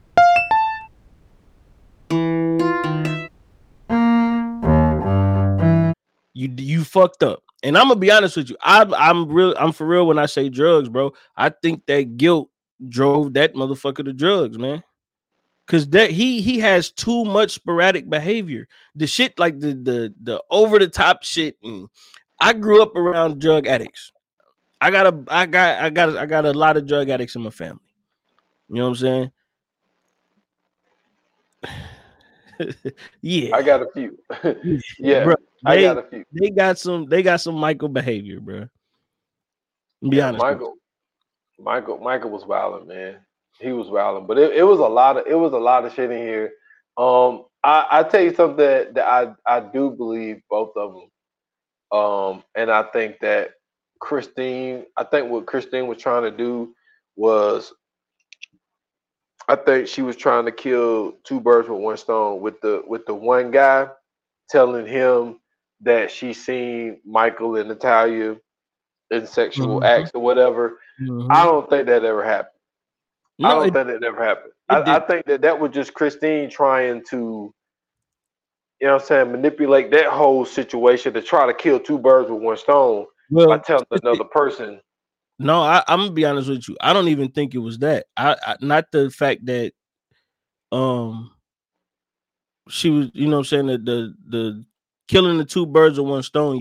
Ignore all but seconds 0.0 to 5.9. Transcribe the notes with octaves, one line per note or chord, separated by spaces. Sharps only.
F5
E7
A5
E3
F4
D#3
E5
A#3
D#2
G2
E3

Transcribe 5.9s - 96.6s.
You you fucked up. And I'm gonna be honest with you. I, I'm real. I'm for real when I say drugs, bro. I think that guilt drove that motherfucker to drugs, man. Cause that he he has too much sporadic behavior. The shit like the the the over the top shit. And I grew up around drug addicts. I got a I got I got I got a lot of drug addicts in my family. You know what I'm saying? yeah, I got a few. yeah, bro, I got a few. They got some. They got some Michael behavior, bro. Be yeah, honest, Michael. Michael. Michael was wilding, man. He was wilding, but it, it was a lot of it was a lot of shit in here. Um, I, I tell you something that, that I I do believe both of them. Um, and I think that Kristine, I think what Kristine was trying to do was I think she was trying to kill two birds with one stone with the with the one guy telling him that she seen Michael and Natalia in sexual mm-hmm. acts or whatever. Mm-hmm. I don't think that ever happened. No, I don't it, think that ever happened. I, I, think that that was just Kristine trying to, you know, what I'm saying, manipulate that whole situation to try to kill two birds with one stone well, by telling another person no, I, am gonna be honest with you. I don't even think it was that. I, I not the fact that um she was, you know, I'm saying that the the killing the two birds with one stone.